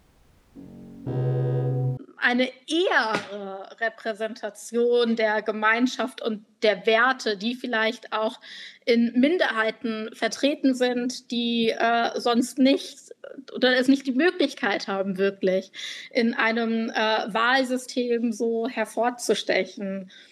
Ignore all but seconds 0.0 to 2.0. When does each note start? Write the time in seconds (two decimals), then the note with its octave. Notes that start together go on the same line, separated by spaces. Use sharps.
0.55 F#1
1.06 C#2 C3 B3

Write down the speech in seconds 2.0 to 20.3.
eine eher Repräsentation der Gemeinschaft und der Werte, die vielleicht auch in Minderheiten vertreten sind, die äh, sonst nicht oder es nicht die Möglichkeit haben, wirklich in einem äh, Wahlsystem so hervorzustechen.